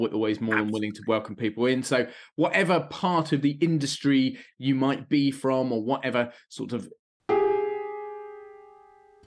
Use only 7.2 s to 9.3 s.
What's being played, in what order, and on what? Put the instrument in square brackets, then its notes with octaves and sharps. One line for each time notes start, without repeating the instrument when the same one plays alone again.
[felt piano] G4 G#4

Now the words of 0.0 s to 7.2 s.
We're always more Absolutely. than willing to welcome people in. So whatever part of the industry you might be from, or whatever sort of